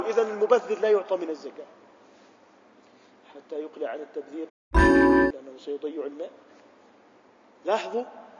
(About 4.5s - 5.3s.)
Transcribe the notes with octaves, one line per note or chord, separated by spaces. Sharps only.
B1 C#4 D4 E4 F#4 B5 G6 A6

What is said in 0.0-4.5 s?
اذا المبذر لا يعطى من الزكاة حتى يقلع عن التبذير